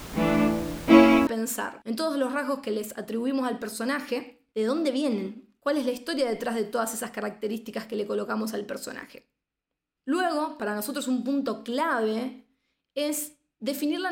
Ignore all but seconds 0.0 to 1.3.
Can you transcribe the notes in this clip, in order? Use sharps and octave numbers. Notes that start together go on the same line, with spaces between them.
E3 A3 D4
A#3 C#4 E4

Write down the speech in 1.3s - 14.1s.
pensar en todos los rasgos que les atribuimos al personaje, de dónde vienen, cuál es la historia detrás de todas esas características que le colocamos al personaje. Luego, para nosotros un punto clave es definir la